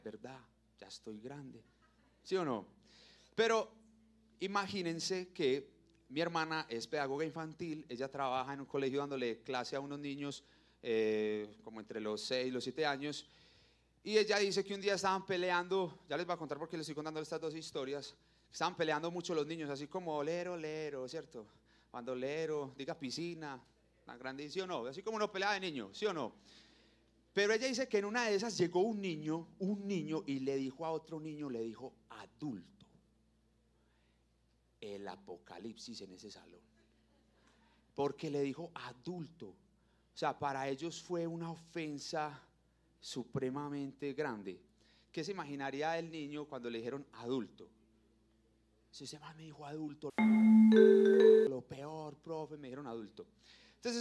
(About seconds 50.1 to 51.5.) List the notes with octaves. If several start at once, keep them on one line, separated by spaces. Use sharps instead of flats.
A3
A4
G4
G4
A#4
A4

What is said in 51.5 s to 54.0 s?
lo peor, profe, me dijeron adulto. Entonces